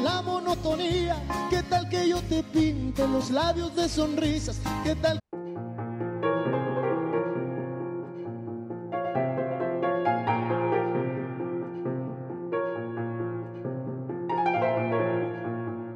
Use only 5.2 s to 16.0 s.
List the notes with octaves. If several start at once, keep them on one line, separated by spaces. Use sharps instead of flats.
F3
A#2
A#2
F3
E3 A#4 C#5
C3
G#4 C5
C3
C5
G4 A#4
E3
F3 A#4 C#5
C3
C3
F3
F3
A#2
A#2
F3
F3 C#5 F5
F5
C3 E5 G5
C3 C5 E5
F5
F3 C5 E5
F3 C#5 F5
A#2 F5 G#5
A#2 G5 A#5
F3 G#4 C5
F3 G4 A#4
C3
C3
F3
F3
C3
C3
F3
F3 A#4 C#5
A#2
A#2
F3
F3
C3
C3
F3
F3 A#5
G#5
G5
A#2 F5
C5 E5
A#2
A#4 C#5
F3
F3
A#2
A#2